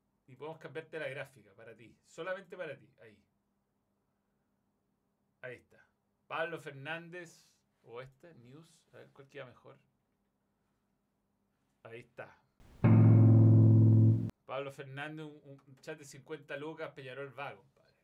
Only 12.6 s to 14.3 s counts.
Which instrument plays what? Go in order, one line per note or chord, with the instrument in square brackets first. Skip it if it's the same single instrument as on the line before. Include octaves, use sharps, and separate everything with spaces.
[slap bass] A2 C3 D#3 F3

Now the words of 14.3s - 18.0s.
Pablo Fernández, un, chat de 50 lucas, Peñarol Vago, compadre.